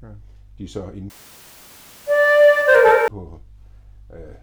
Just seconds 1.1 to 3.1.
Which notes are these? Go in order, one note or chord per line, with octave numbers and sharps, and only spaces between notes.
D5
C5
A#4
A4
A#4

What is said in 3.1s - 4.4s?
på øh,